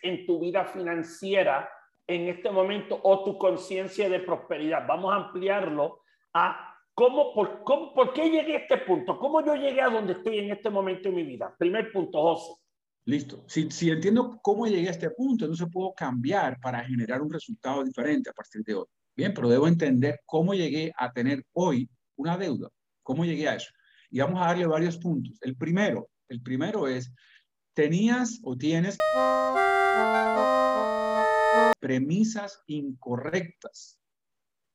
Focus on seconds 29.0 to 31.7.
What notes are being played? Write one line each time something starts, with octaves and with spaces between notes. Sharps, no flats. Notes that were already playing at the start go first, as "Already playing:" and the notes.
Already playing: D#5
C4
G4 F5
A3
G5
F5
C4 D#5
A3
A4
A#3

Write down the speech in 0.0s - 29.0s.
en tu vida financiera en este momento o tu conciencia de prosperidad? Vamos a ampliarlo a cómo por, cómo, por qué llegué a este punto, cómo yo llegué a donde estoy en este momento en mi vida. Primer punto, José. Listo. Si, si entiendo cómo llegué a este punto, entonces puedo cambiar para generar un resultado diferente a partir de hoy. Bien, pero debo entender cómo llegué a tener hoy una deuda. ¿Cómo llegué a eso? Y vamos a darle varios puntos. El primero, el primero es, tenías o tienes